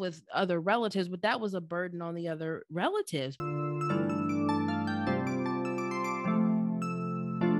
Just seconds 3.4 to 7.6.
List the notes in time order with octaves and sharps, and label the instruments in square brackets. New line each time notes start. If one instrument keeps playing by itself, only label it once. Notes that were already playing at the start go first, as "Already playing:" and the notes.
Already playing: [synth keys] D3 A#3 D4 F4 C6 E6
E6
G2 E3 A3 D4 F6
E6
D6
A5
F5
G5
C3 G3 C4 F4 A5
D6
A5
E6
D6
C6
D6
C3 F3 A3
E6
F3 A3 D4 F4